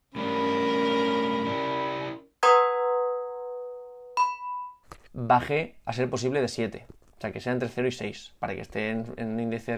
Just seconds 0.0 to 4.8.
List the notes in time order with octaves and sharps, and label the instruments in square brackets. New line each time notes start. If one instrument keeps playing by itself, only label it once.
[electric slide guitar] A2 G3 D4 [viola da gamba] C#4 A#4 [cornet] B5
[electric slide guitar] E4 G4 D5
[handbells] B4 F#5 A#5 C6 D#6 G#6
B5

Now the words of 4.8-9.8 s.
baje a ser posible de 7. O sea, que sea entre 0 y 6, para que esté en, un índice de